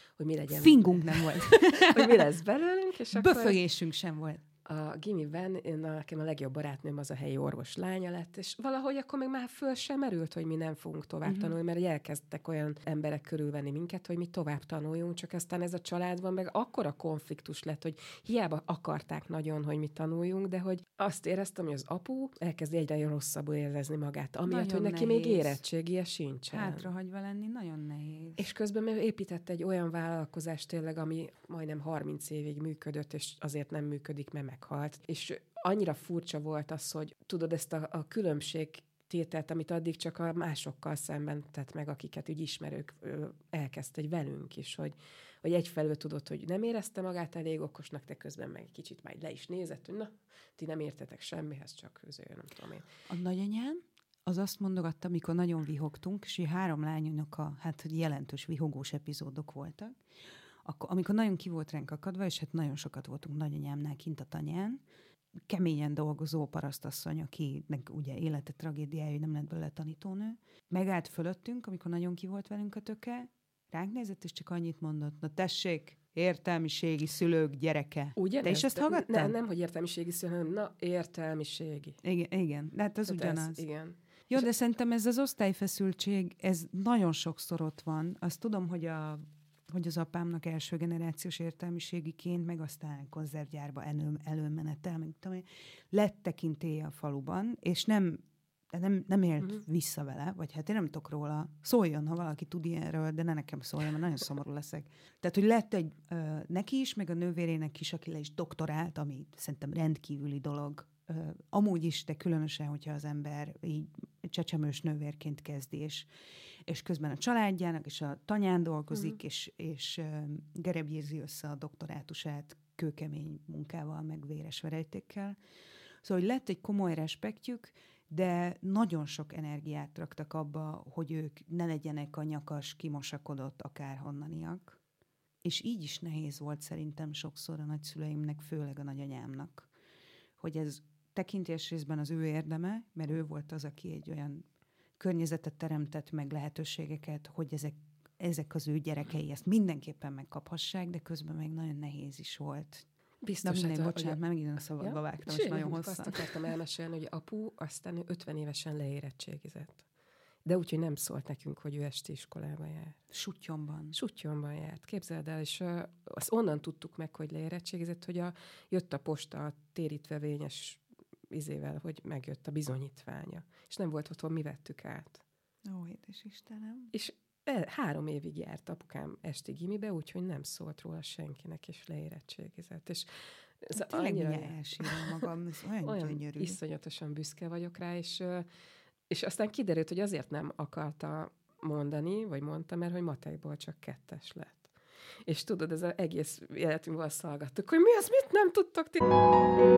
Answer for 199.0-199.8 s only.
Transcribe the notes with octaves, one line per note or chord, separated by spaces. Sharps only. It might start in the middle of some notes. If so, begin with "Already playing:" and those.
Already playing: G#2 F#3 B3 B5
G#5
A#5
F#3 B3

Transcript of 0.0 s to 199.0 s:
hogy mi legyen. Fingunk nem volt. hogy mi lesz belőlünk. És Böfögésünk akkor... sem volt a gimiben én, nekem a legjobb barátnőm az a helyi orvos lánya lett, és valahogy akkor még már föl sem merült, hogy mi nem fogunk tovább uh-huh. tanulni, mert elkezdtek olyan emberek körülvenni minket, hogy mi tovább tanuljunk, csak aztán ez a családban meg akkora konfliktus lett, hogy hiába akarták nagyon, hogy mi tanuljunk, de hogy azt éreztem, hogy az apu elkezd egyre rosszabbul érezni magát, amiatt, hogy neki nehéz. még érettségie sincsen. Hátrahagyva lenni nagyon nehéz. És közben még épített egy olyan vállalkozást tényleg, ami majdnem 30 évig működött, és azért nem működik, mert meghalt. És annyira furcsa volt az, hogy tudod, ezt a, a különbség tételt, amit addig csak a másokkal szemben tett meg, akiket úgy ismerők elkezdte, hogy velünk is, hogy, hogy egyfelől tudod, hogy nem érezte magát elég okosnak, de közben meg egy kicsit majd le is nézett, hogy na, ti nem értetek semmihez, csak közül, nem tudom én. A nagyanyám az azt mondogatta, amikor nagyon vihogtunk, és három lányunknak a hát, hogy jelentős vihogós epizódok voltak, akkor, amikor nagyon ki volt ránk akadva, és hát nagyon sokat voltunk nagyanyámnál kint a tanyán, keményen dolgozó parasztasszony, akinek ugye élete tragédiája, hogy nem lett belőle tanítónő, megállt fölöttünk, amikor nagyon ki volt velünk a töke, ránk nézett, és csak annyit mondott, na tessék, értelmiségi szülők gyereke. Ugye? Te is ezt hallgattad? Nem, nem, hogy értelmiségi szülő, hanem na, értelmiségi. Igen, igen. de hát az Tehát ugyanaz. Ez, igen. Jó, de szerintem ez az osztályfeszültség, ez nagyon sokszor ott van. Azt tudom, hogy a hogy az apámnak első generációs értelmiségiként, meg aztán konzervgyárba elő, előmenettel, meg tudom, lett tekintélye a faluban, és nem de nem, nem élt uh-huh. vissza vele, vagy hát én nem tudok róla. Szóljon, ha valaki tud ilyenről, de ne nekem szóljon, mert nagyon szomorú leszek. Tehát, hogy lett egy ö, neki is, meg a nővérének is, aki le is doktorált, ami szerintem rendkívüli dolog amúgy is, de különösen, hogyha az ember így csecsemős nővérként kezdi, és, és közben a családjának és a tanyán dolgozik, uh-huh. és, és gerebjézi össze a doktorátusát kőkemény munkával, meg véres verejtékkel. Szóval, hogy lett egy komoly respektjük, de nagyon sok energiát raktak abba, hogy ők ne legyenek a nyakas, kimosakodott akárhonnaniak. És így is nehéz volt szerintem sokszor a nagyszüleimnek, főleg a nagyanyámnak, hogy ez tekintés részben az ő érdeme, mert ő volt az, aki egy olyan környezetet teremtett meg lehetőségeket, hogy ezek, ezek az ő gyerekei ezt mindenképpen megkaphassák, de közben meg nagyon nehéz is volt. Biztos, Na minden, hát, bocsánat, mert megint a szabadba ja? vágtam, és nagyon hosszan. Azt akartam elmesélni, hogy apu aztán 50 évesen leérettségizett. De úgyhogy nem szólt nekünk, hogy ő esti iskolába jár. Sutyomban. Sutyomban járt, képzeld el, és uh, azt onnan tudtuk meg, hogy leérettségizett, hogy a, jött a posta a térítvevényes izével, hogy megjött a bizonyítványa. És nem volt otthon, mi vettük át. Ó, édes Istenem. És e, három évig járt apukám esti gimibe, úgyhogy nem szólt róla senkinek, és leérettségizett. És ez hát annyira... elsírom magam, ez olyan, olyan gyönyörű. iszonyatosan büszke vagyok rá, és, és aztán kiderült, hogy azért nem akarta mondani, vagy mondta, mert hogy matekból csak kettes lett. És tudod, ez az egész életünkben azt hallgattuk, hogy mi az, mit nem tudtok ti